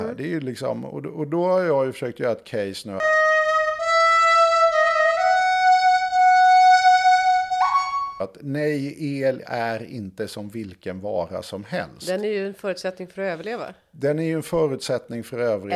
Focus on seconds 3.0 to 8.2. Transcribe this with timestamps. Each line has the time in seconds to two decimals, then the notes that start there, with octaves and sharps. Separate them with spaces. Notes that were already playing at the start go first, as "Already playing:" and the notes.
Already playing: D#5
3.78 E5
4.71 D#5
4.83 E5
4.95 D#5
5.06 E5
5.17 F#5
6.11 F#5
7.50 F#5
7.62 C#6
7.73 C#6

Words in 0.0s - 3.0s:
Mm. Det är ju liksom, och, och då har jag ju försökt göra ett case nu